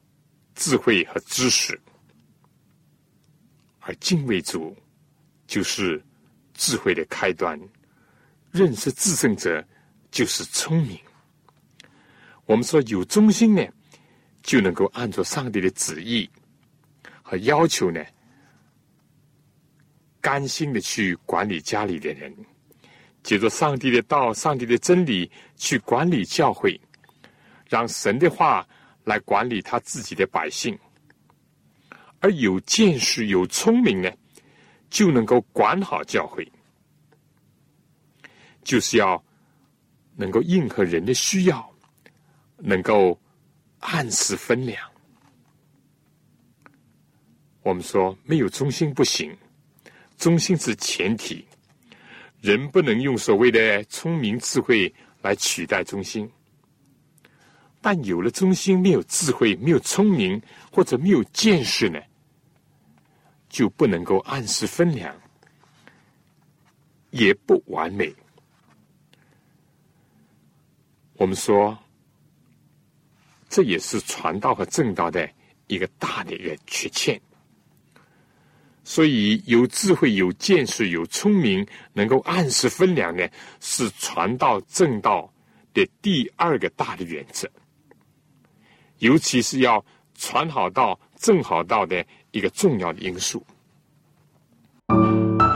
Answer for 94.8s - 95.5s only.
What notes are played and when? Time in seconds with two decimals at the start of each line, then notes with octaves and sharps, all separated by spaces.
94.89 A2 F#3 D6
95.40 E6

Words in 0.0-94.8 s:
智慧和知识。而敬畏主，就是智慧的开端；认识至圣者，就是聪明。我们说有忠心呢，就能够按照上帝的旨意和要求呢，甘心的去管理家里的人，借着上帝的道、上帝的真理去管理教会，让神的话来管理他自己的百姓。而有见识、有聪明呢，就能够管好教会，就是要能够应和人的需要。能够按时分粮。我们说没有中心不行，中心是前提。人不能用所谓的聪明智慧来取代中心，但有了中心，没有智慧，没有聪明，或者没有见识呢，就不能够按时分粮，也不完美。我们说。这也是传道和正道的一个大的一个缺陷，所以有智慧、有见识、有聪明，能够按时分粮呢，是传道正道的第二个大的原则，尤其是要传好道、正好道的一个重要的因素。